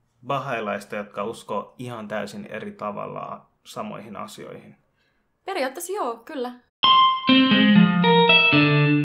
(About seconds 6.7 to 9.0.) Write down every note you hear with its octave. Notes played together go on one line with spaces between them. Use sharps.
C6
C4
G#3
F3
A#4
E5
D3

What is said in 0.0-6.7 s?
bahailaista, jotka uskoo ihan täysin eri tavalla samoihin asioihin. Periaatteessa joo, kyllä.